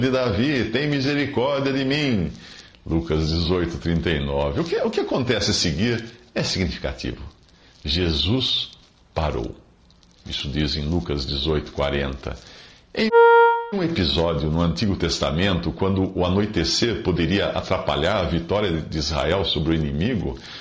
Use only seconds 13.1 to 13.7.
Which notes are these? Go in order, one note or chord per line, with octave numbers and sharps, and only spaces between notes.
A#4